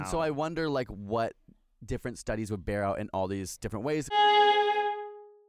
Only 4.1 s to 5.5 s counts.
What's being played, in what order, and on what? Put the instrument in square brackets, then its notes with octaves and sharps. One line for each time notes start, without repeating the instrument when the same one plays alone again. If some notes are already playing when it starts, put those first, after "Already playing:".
Already playing: [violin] G#4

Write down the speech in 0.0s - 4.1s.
and so I wonder like what different studies would bear out in all these different ways.